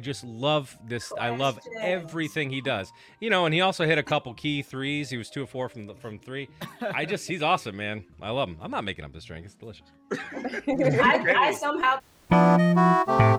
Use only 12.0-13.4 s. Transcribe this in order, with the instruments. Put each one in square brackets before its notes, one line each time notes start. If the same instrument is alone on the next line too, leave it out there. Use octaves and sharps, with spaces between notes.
[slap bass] F3 [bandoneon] B3 D4 E4
[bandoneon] D#5
E4 F#4
C3 A3 G4
[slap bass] A2